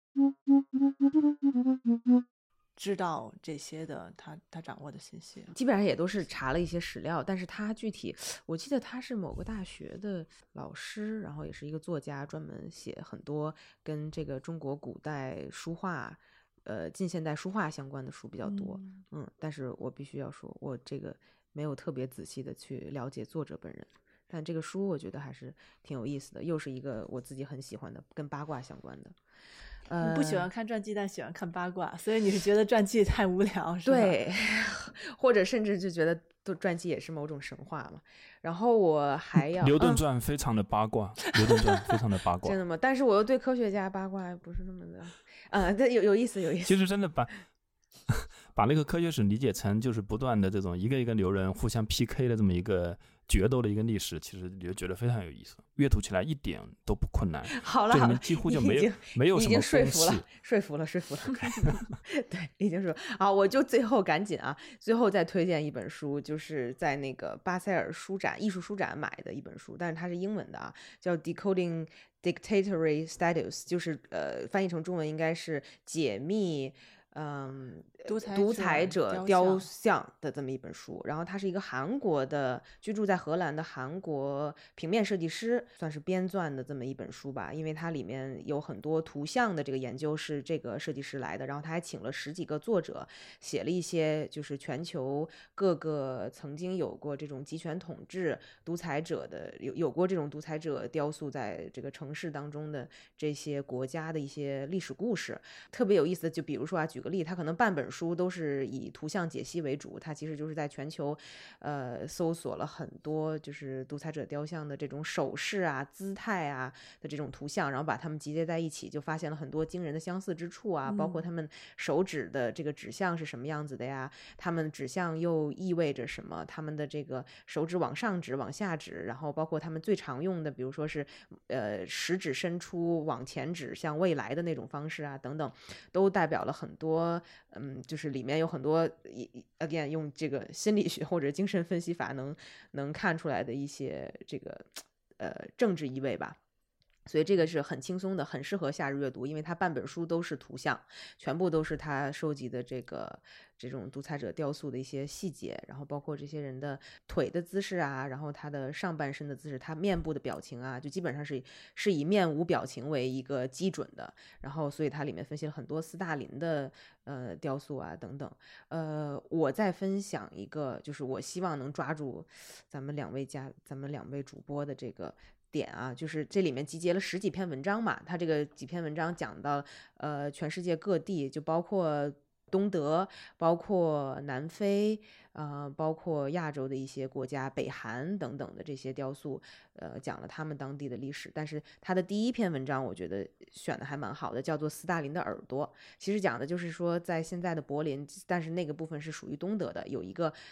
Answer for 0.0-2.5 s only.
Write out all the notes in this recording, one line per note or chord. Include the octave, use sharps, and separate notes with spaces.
C#4
C#4
C4
C#4
C#4
D#4
D4
C#4
B3
C4
A#3
B3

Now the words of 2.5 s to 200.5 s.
知道这些的？他他掌握的信息？基本上也都是查了一些史料，但是他具体，我记得他是某个大学的老师，然后也是一个作家，专门写很多跟这个中国古代书画。呃，近现代书画相关的书比较多，嗯，但是我必须要说，我这个没有特别仔细的去了解作者本人，但这个书我觉得还是挺有意思的，又是一个我自己很喜欢的跟八卦相关的。你不喜欢看传记，但喜欢看八卦，所以你是觉得传记太无聊，是吧？对，或者甚至就觉得都传记也是某种神话嘛。然后我还要牛顿传非常的八卦，牛顿传非常的八 卦，真的吗？但是我又对科学家八卦不是那么的，嗯，这有有意思，有意思。其实真的把 把那个科学史理解成就是不断的这种一个一个牛人互相 PK 的这么一个。决斗的一个历史，其实你就觉得非常有意思，阅读起来一点都不困难。好了，好了，几乎就没有没有什么说服了，说服了，说服了。对，已经说好，我就最后赶紧啊，最后再推荐一本书，就是在那个巴塞尔书展艺术书展买的一本书，但是它是英文的啊，叫《Decoding Dictatorial Status》，就是呃，翻译成中文应该是解密 嗯，独独裁者雕像的这么一本书，然后他是一个韩国的居住在荷兰的韩国平面设计师，算是编撰的这么一本书吧。因为它里面有很多图像的这个研究是这个设计师来的，然后他还请了十几个作者，写了一些就是全球各个曾经有过这种集权统治、独裁者的有有过这种独裁者雕塑在这个城市当中的这些国家的一些历史故事，特别有意思。就比如说啊，举。举个例，他可能半本书都是以图像解析为主，他其实就是在全球，呃，搜索了很多就是独裁者雕像的这种手势啊、姿态啊的这种图像，然后把它们集结在一起，就发现了很多惊人的相似之处啊，包括他们手指的这个指向是什么样子的呀？他们指向又意味着什么？他们的这个手指往上指、往下指，然后包括他们最常用的，比如说是呃食指伸出往前指向未来的那种方式啊，等等，都代表了很多。多，嗯，就是里面有很多，again 用这个心理学或者精神分析法能 能看出来的一些这个呃政治意味吧。所以这个是很轻松的，很适合夏日阅读，因为它半本书都是图像，全部都是他收集的这个这种独裁者雕塑的一些细节，然后包括这些人的腿的姿势啊，然后他的上半身的姿势，他面部的表情啊，就基本上是是以面无表情为一个基准的。然后，所以它里面分析了很多斯大林的呃雕塑啊等等。呃，我再分享一个，就是我希望能抓住咱们两位家，咱们两位主播的这个。点啊，就是这里面集结了十几篇文章嘛，他这个几篇文章讲到，呃，全世界各地，就包括。东德，包括南非，呃，包括亚洲的一些国家，北韩等等的这些雕塑，呃，讲了他们当地的历史。但是他的第一篇文章，我觉得选的还蛮好的，叫做《斯大林的耳朵》。其实讲的就是说，在现在的柏林，但是那个部分是属于东德的，有一个